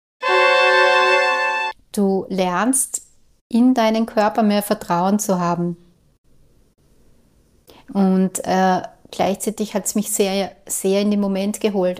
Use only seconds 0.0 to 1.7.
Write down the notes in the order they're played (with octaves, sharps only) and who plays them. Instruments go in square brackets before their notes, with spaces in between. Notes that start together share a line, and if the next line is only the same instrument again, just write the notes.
[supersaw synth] F#4 C#5 [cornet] C5 [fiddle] A5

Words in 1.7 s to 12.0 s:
du lernst in deinen Körper mehr Vertrauen zu haben. Und äh, gleichzeitig hat es mich sehr, sehr in den Moment geholt.